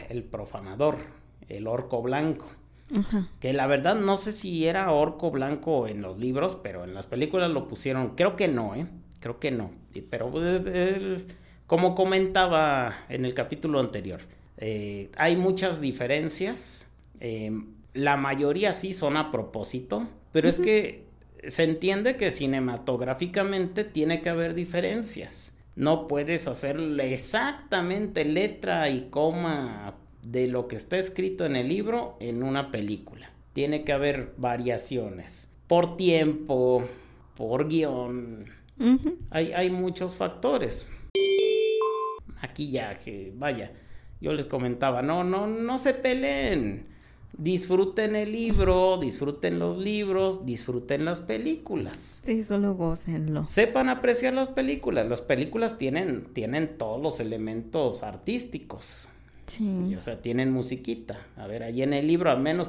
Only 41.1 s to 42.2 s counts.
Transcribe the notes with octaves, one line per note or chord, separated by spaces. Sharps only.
G4
A4
C6